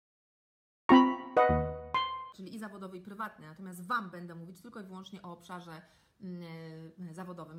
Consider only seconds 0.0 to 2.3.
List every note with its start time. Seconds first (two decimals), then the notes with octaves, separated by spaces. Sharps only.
0.89 C4 F4 A#5 B5 C#6
1.37 B4 D#5 F#5
1.49 D#2
1.94 C6